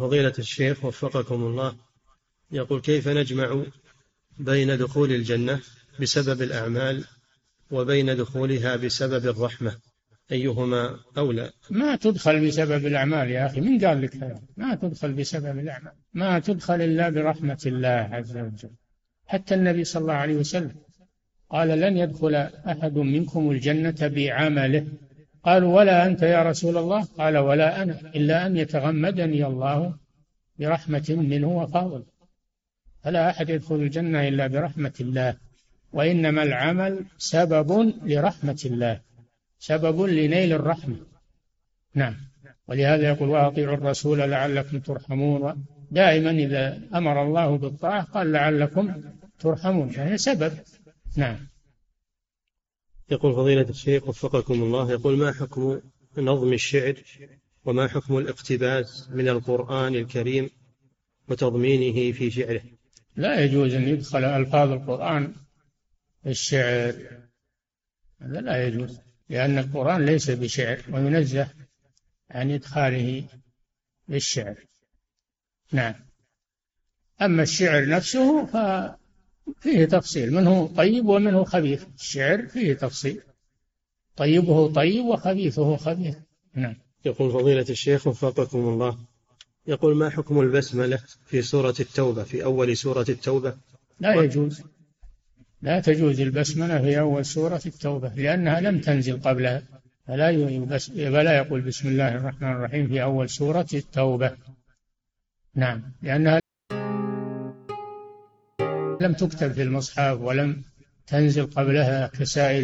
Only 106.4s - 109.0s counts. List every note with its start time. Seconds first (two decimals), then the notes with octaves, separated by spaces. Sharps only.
106.70 C3 G#3
107.69 G#4
108.59 D#3 C#4 G4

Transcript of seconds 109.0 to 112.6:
لم تكتب في المصحف ولم تنزل قبلها كسائر